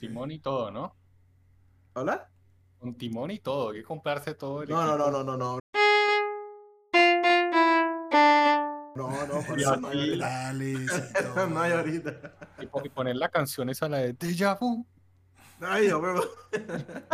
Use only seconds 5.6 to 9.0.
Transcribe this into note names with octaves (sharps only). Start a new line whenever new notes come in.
G#4
F4
F4
E4
D4